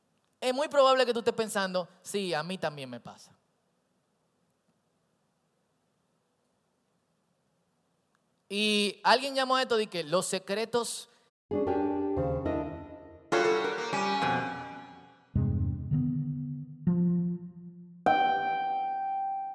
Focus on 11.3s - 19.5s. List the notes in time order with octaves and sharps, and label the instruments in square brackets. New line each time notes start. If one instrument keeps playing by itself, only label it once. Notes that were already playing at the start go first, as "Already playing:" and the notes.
[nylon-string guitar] C#4 D4 G#4
D4 G4 A#4 C#5 G5 G#5
D#2 C#3 C5
D4 E4 A#4 D#5
[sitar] G3 F#4 [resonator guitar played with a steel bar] F4 A4 C#5
[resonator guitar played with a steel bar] A4
A#4
[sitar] A#3
[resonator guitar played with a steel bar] G3 [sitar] C#4
[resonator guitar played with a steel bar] F2 B2
[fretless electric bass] E2 G2 C3 G#3
D3 D#3 B3
F3
[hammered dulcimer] G5